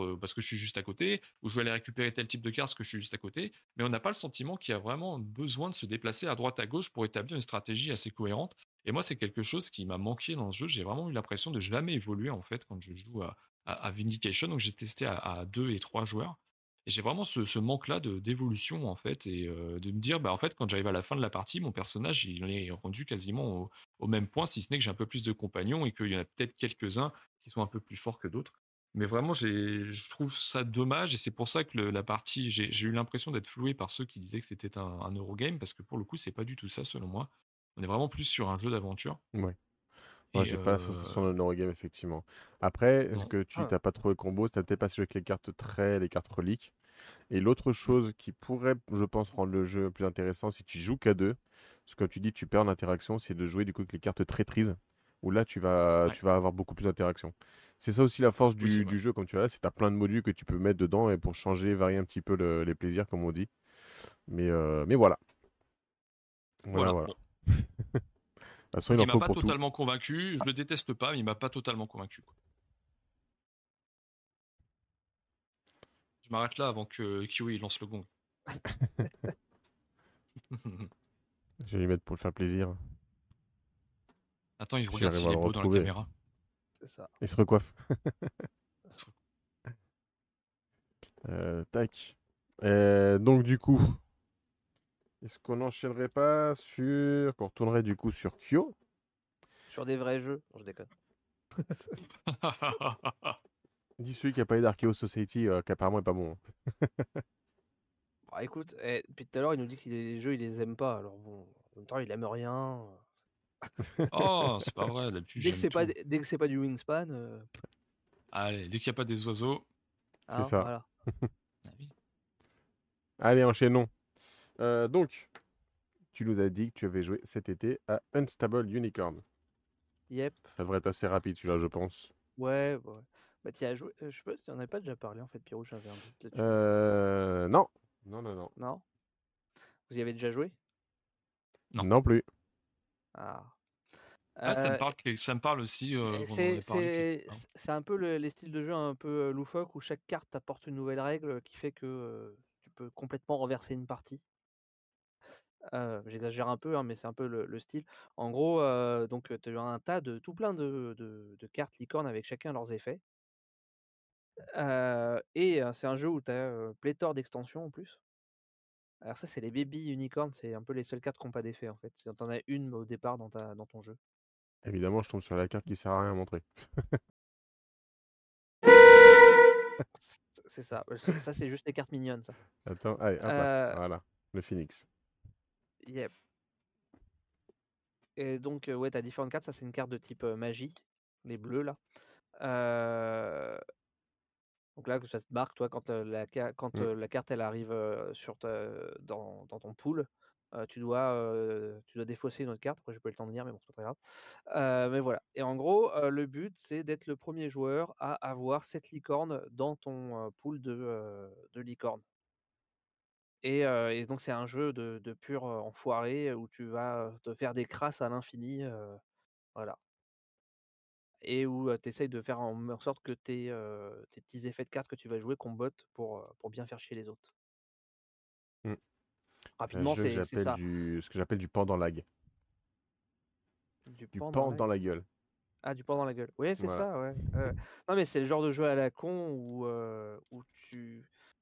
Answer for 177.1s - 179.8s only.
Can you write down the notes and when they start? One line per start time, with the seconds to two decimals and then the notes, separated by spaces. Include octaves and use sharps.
178.65 A#4 B4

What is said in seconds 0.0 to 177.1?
euh, parce que je suis juste à côté, ou je vais aller récupérer tel type de carte parce que je suis juste à côté, mais on n'a pas le sentiment qu'il y a vraiment besoin de se déplacer à droite à gauche pour établir une stratégie assez cohérente. Et moi, c'est quelque chose qui m'a manqué dans ce jeu. J'ai vraiment eu l'impression de jamais évoluer en fait quand je joue à, Vindication. Donc j'ai testé à, deux et trois joueurs. J'ai vraiment ce, manque-là d'évolution, en fait, et de me dire, bah, en fait, quand j'arrive à la fin de la partie, mon personnage, il est rendu quasiment au, même point, si ce n'est que j'ai un peu plus de compagnons et qu'il y en a peut-être quelques-uns qui sont un peu plus forts que d'autres. Mais vraiment, je trouve ça dommage, et c'est pour ça que la partie, j'ai eu l'impression d'être floué par ceux qui disaient que c'était un, Eurogame, parce que pour le coup, c'est pas du tout ça, selon moi. On est vraiment plus sur un jeu d'aventure. Moi, j'ai pas la sensation de Eurogame, effectivement. Après, est-ce que tu n'as ah. pas trop le combo? Tu peut-être pas avec les cartes traits, les cartes reliques. Et l'autre chose qui pourrait, je pense, rendre le jeu plus intéressant si tu joues qu'à deux, ce que tu dis, tu perds l'interaction, c'est de jouer du coup avec les cartes traîtrises, où là, tu vas, tu vas avoir beaucoup plus d'interaction. C'est ça aussi la force du, jeu, comme tu as là, c'est que tu as plein de modules que tu peux mettre dedans et pour changer, varier un petit peu les plaisirs, comme on dit. Mais, euh, mais voilà. Voilà, voilà. il m'a pas totalement convaincu. Je le déteste pas, mais il m'a pas totalement convaincu. Je m'arrête là avant que Kiwi lance le gong. Je vais lui mettre pour le faire plaisir. Attends, il regarde s'il est beau dans la caméra. C'est ça. Il se recoiffe. euh, tac. Euh, donc du coup, est-ce qu'on n'enchaînerait pas sur... qu'on retournerait du coup sur Kyo? Sur des vrais jeux? Je déconne. Dis celui qui a pas eu d'Archeo Society, euh, qui apparemment est pas bon. bah écoute, eh, depuis tout à l'heure, il nous dit que les jeux, il les aime pas. Alors bon, en même temps, il aime rien. oh, c'est pas vrai, d'habitude. Dès que c'est pas, dès que c'est pas du wingspan. Euh, Allez, dès qu'il n'y a pas des oiseaux. C'est hein, ça. Ah Allez, enchaînons. Euh, donc, tu nous as dit que tu avais joué cet été à Unstable Unicorn. Yep. Ça devrait être assez rapide celui-là, je pense. Ouais, ouais. Bah, tu as joué. Euh, je sais pas si on n'avait pas déjà parlé en fait, Pierrot, j'avais un doute Euh, non. Non, non, non. Non? Vous y avez déjà joué? Non. Non plus. Ah. Ah, ça, me euh, parle, ça me parle aussi. Euh, c'est un peu les styles de jeu un peu loufoque où chaque carte apporte une nouvelle règle qui fait que tu peux complètement renverser une partie. J'exagère un peu, hein, mais c'est un peu le, style. En gros, donc tu as un tas de tout plein de, de, cartes licornes avec chacun leurs effets et c'est un jeu où tu as pléthore d'extensions en plus. Alors ça, c'est les baby unicorns, c'est un peu les seules cartes qui n'ont pas d'effet en fait. Si tu en as une au départ dans, ta, dans ton jeu. Évidemment, je tombe sur la carte qui sert à rien à montrer.